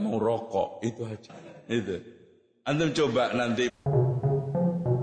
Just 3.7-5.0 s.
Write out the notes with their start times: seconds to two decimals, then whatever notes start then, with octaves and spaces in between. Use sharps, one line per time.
3.86 C#3
3.93 B2
4.23 C#3
4.55 F3
4.86 B2